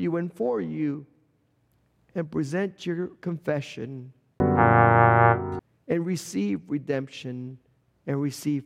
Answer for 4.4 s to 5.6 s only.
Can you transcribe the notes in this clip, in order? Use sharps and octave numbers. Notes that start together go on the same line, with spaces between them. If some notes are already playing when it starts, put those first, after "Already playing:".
Already playing: F#2 D3 G3 B3 F#4
A#2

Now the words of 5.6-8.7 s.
and receive redemption and receive